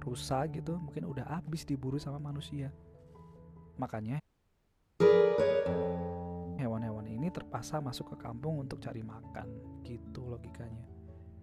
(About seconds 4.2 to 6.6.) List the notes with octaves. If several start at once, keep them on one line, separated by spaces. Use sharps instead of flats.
G#4 A#4 B4 D5
B4 C#5 D#5
F2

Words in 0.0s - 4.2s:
rusa gitu mungkin udah habis diburu sama manusia. Makanya